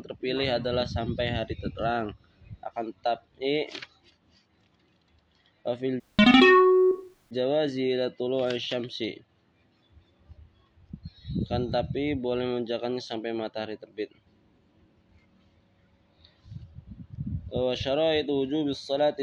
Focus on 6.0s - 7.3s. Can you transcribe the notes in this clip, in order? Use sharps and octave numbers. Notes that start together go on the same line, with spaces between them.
G#3
B3
C4
F#4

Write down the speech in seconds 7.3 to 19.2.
jawazi ila tulu'i syamsi. Kan tapi boleh menjalankannya sampai matahari terbit. Wa syaraitu wujub salati